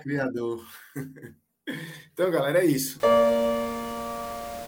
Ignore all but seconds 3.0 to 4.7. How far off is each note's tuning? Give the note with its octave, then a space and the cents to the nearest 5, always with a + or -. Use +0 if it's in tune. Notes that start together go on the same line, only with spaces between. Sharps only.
A#3 +0 D5 -25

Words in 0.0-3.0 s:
Criador. então, galera, é isso.